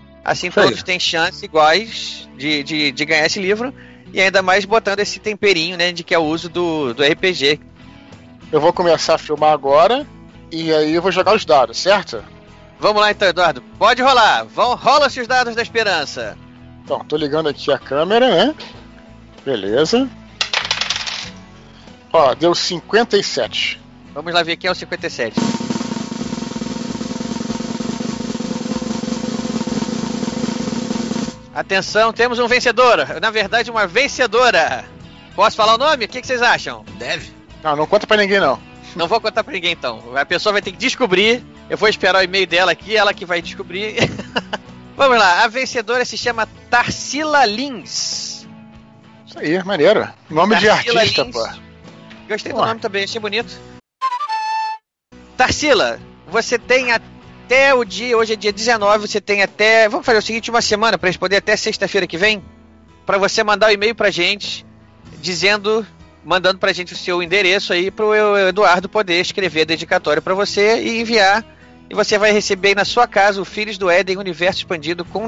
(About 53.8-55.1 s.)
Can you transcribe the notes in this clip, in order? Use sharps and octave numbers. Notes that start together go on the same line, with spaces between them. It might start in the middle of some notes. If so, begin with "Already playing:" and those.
C6
B5
D6
A5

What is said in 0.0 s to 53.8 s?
Assim todos têm chances iguais de, de, de ganhar esse livro e ainda mais botando esse temperinho, né, de que é o uso do, do RPG. Eu vou começar a filmar agora e aí eu vou jogar os dados, certo? Vamos lá então, Eduardo, pode rolar, Vão, rola-se os dados da esperança. Então, tô ligando aqui a câmera, né? Beleza. Ó, deu 57. Vamos lá ver quem é o 57. Atenção, temos um vencedor. Na verdade, uma vencedora. Posso falar o nome? O que, que vocês acham? Deve. Não, não conta pra ninguém não. Não vou contar pra ninguém então. A pessoa vai ter que descobrir. Eu vou esperar o e-mail dela aqui, ela que vai descobrir. Vamos lá, a vencedora se chama Tarsila Lins. Isso aí, maneiro. Nome de Tarsila artista, Lins. pô. Gostei do nome também, achei bonito.